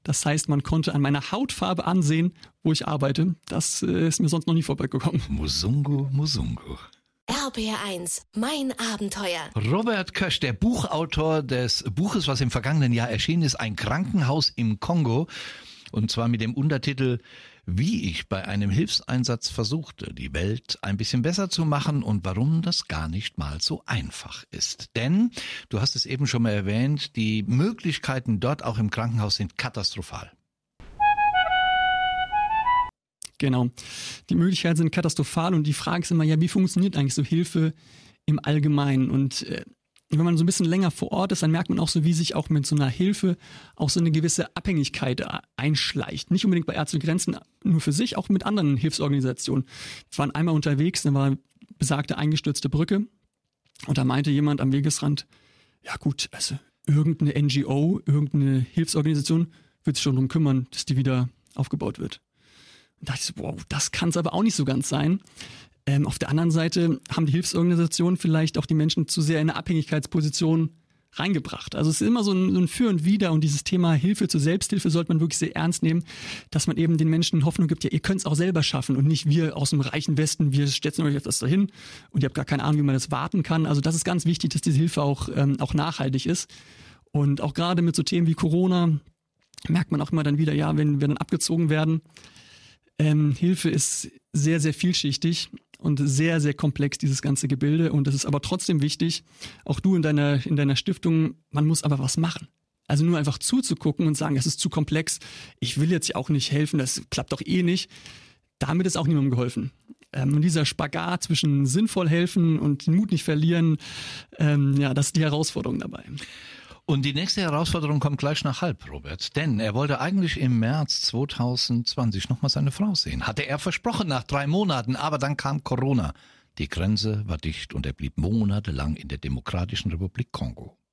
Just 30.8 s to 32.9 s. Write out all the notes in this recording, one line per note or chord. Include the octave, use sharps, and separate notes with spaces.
G#5
G#5
F#5
E5
F#5
G#5
A5
B5